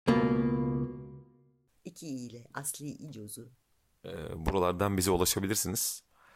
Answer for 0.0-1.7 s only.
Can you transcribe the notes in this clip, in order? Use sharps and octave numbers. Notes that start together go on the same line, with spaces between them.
C#2 B2 A#3